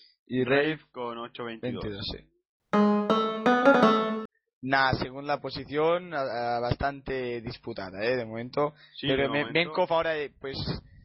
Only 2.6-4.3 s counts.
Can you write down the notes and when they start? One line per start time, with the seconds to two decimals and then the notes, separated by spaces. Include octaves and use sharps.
2.73 G#3
3.10 A3
3.46 B3
3.65 C#4
3.74 B3
3.82 A3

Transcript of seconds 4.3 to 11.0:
Nada, según la posición, a- a bastante disputada, ¿eh? De momento. Sí, Pero de momento- Menkov ahora, eh, pues,